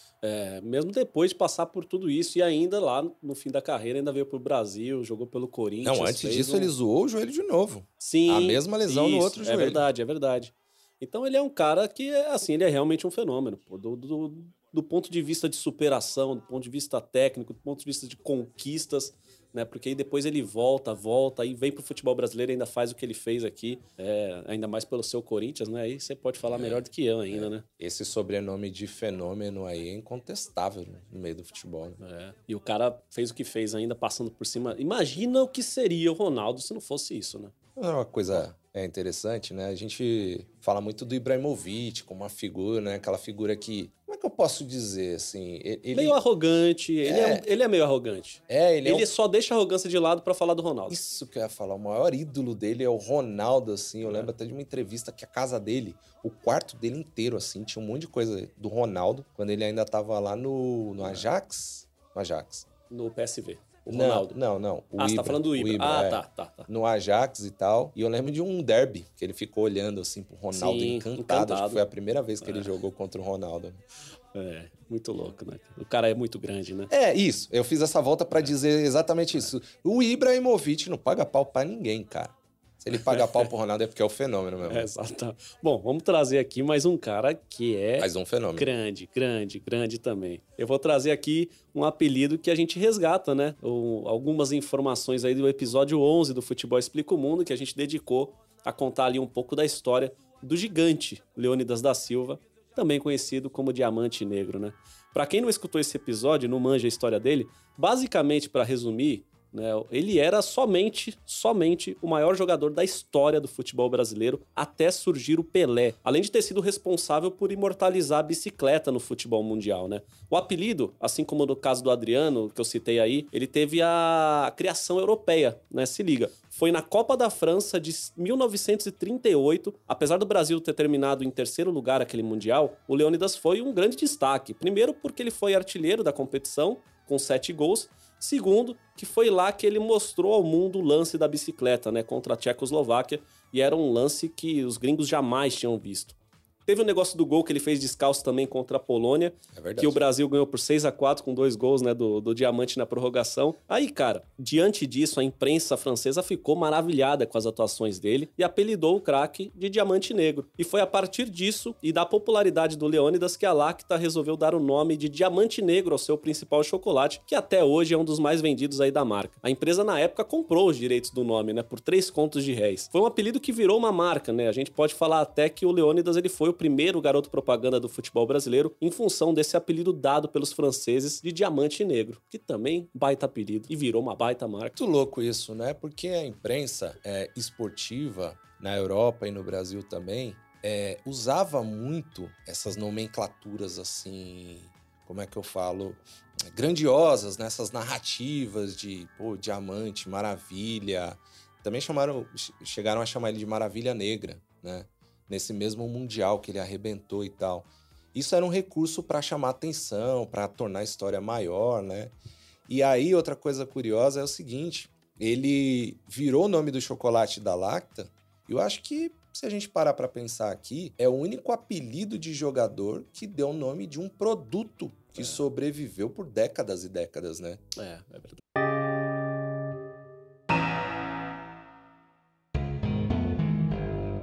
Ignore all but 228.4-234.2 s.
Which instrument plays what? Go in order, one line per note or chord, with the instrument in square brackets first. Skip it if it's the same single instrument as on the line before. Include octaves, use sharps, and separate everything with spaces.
[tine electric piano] C#3 G4 D#5 A6
[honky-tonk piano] A1 E2 A#5 D#7 E7
[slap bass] C#2
G#2 B2 D#3
F2 A3 B3
D#3 E3 G#3
G1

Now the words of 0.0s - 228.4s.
É, mesmo depois de passar por tudo isso, e ainda lá no fim da carreira, ainda veio pro Brasil, jogou pelo Corinthians. Não, antes disso, um- ele zoou o joelho de novo. Sim. A mesma lesão no isso, outro É joelho. verdade, é verdade. Então ele é um cara que, é, assim, ele é realmente um fenômeno. pô, do, do, do ponto de vista de superação, do ponto de vista técnico, do ponto de vista de conquistas, né? Porque aí depois ele volta, volta, aí vem pro futebol brasileiro e ainda faz o que ele fez aqui, é, ainda mais pelo seu Corinthians, né? Aí você pode falar melhor do que eu ainda, né? Esse sobrenome de fenômeno aí é incontestável no meio do futebol. Né? É. E o cara fez o que fez ainda passando por cima. Imagina o que seria o Ronaldo se não fosse isso, né? É uma coisa é interessante, né? A gente fala muito do Ibrahimovic como uma figura, né? Aquela figura que. Como é que eu posso dizer assim? Ele, Meio arrogante, ele é, ele é meio arrogante. É, ele, Ele, é um- só deixa a arrogância de lado pra falar do Ronaldo. Isso que eu ia falar. O maior ídolo dele é o Ronaldo, assim. Eu lembro até de uma entrevista que a casa dele, o quarto dele inteiro, assim, tinha um monte de coisa do Ronaldo, quando ele ainda tava lá no, no Ajax. No Ajax. No PSV. O Não, Ronaldo. Não, não. O Ah, você tá falando do Ibra. Ah, é. tá, tá, tá. No Ajax e tal. E eu lembro de um derby, que ele ficou olhando assim pro Ronaldo Sim, encantado. Acho encantado. que foi a primeira vez que ele É. jogou contra o Ronaldo. É, muito louco, né? O cara é muito grande, né? É, isso. Eu fiz essa volta pra dizer exatamente isso. O Ibrahimovic não paga pau pra ninguém, cara. Se ele paga pau pro Ronaldo é porque é o fenômeno mesmo. É, exato. Bom, vamos trazer aqui mais um cara que é Mais um fenômeno. grande, grande, grande também. Eu vou trazer aqui um apelido que a gente resgata, né? O- algumas informações aí do episódio 11 do Futebol Explica o Mundo, que a gente dedicou a contar ali um pouco da história do gigante Leônidas da Silva, também conhecido como Diamante Negro, né? Pra quem não escutou esse episódio, não manja a história dele, basicamente, pra resumir, né, ele era somente, somente o maior jogador da história do futebol brasileiro até surgir o Pelé, além de ter sido responsável por imortalizar a bicicleta no futebol mundial, né? O apelido, assim como no caso do Adriano, que eu citei aí, ele teve a criação europeia, né? Se liga. Foi na Copa da França de 1938, apesar do Brasil ter terminado em terceiro lugar aquele mundial, o Leônidas foi um grande destaque. Primeiro porque ele foi artilheiro da competição, com sete gols. Segundo, que foi lá que ele mostrou ao mundo o lance da bicicleta, né, contra a Tchecoslováquia, e era um lance que os gringos jamais tinham visto. Teve o negócio do gol que ele fez descalço também contra a Polônia, É verdade. que o Brasil ganhou por 6 a 4 com dois gols, né, do, do Diamante na prorrogação. Aí, cara, diante disso, a imprensa francesa ficou maravilhada com as atuações dele e apelidou o craque de Diamante Negro. E foi a partir disso e da popularidade do Leônidas que a Lacta resolveu dar o nome de Diamante Negro ao seu principal chocolate, que até hoje é um dos mais vendidos aí da marca. A empresa na época comprou os direitos do nome, né, por 3 contos de réis. Foi um apelido que virou uma marca, né? A gente pode falar até que o Leônidas ele foi o primeiro garoto propaganda do futebol brasileiro em função desse apelido dado pelos franceses de Diamante Negro, que também baita apelido e virou uma baita marca. Muito louco isso, né? Porque a imprensa é, esportiva na Europa e no Brasil também é, usava muito essas nomenclaturas assim, como é que eu falo? Grandiosas, nessas narrativas de pô, diamante, maravilha. Também chamaram, che- chegaram a chamar ele de Maravilha Negra, né? Nesse mesmo mundial que ele arrebentou e tal. Isso era um recurso para chamar atenção, para tornar a história maior, né? E aí, outra coisa curiosa é o seguinte: ele virou o nome do chocolate da Lacta Eu acho que se a gente parar para pensar aqui, é o único apelido de jogador que deu o nome de um produto que é. sobreviveu por décadas e décadas, né? É, é verdade.